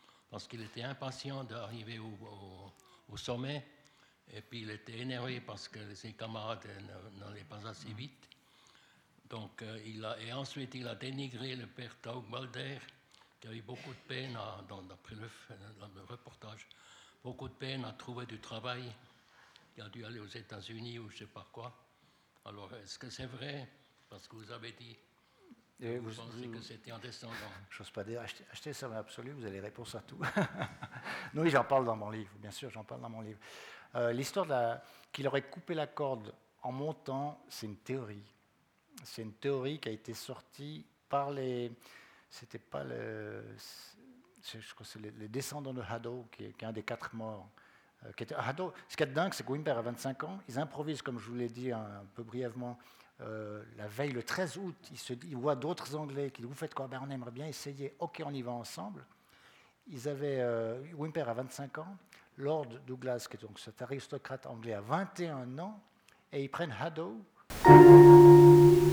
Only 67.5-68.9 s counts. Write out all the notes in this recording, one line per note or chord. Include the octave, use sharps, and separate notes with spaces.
D3 F4 F#4 A#5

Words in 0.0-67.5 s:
parce qu'il était impatient d'arriver au, sommet, et puis il était énervé parce que ses camarades n'allaient pas assez vite. Donc, euh, il a, et ensuite, il a dénigré le père Taug Balder, qui a eu beaucoup de peine, d'après le, le, reportage, beaucoup de peine à trouver du travail. Il a dû aller aux États-Unis ou je ne sais pas quoi. Alors, est-ce que c'est vrai? Parce que vous avez dit. Et vous, pensez que c'était en descendant J'ose pas dire, achetez, ça, mais absolu, vous avez les réponses à tout. oui, j'en parle dans mon livre, bien sûr, j'en parle dans mon livre. Euh, l'histoire qu'il aurait coupé la corde en montant, c'est une théorie. C'est une théorie qui a été sortie par les. C'était pas le. Je crois c'est les, descendants de Haddo, qui est, qui est un des quatre morts. Euh, ce qui est dingue, c'est que Wimper a 25 ans, ils improvisent, comme je vous l'ai dit un, peu brièvement, euh, la veille, le 13 août, ils, voient d'autres Anglais qui disent Vous faites quoi? Ben, On aimerait bien essayer, ok, on y va ensemble. Ils avaient, euh, Wimper a 25 ans, Lord Douglas, qui est donc cet aristocrate anglais, a 21 ans, et ils prennent Haddo,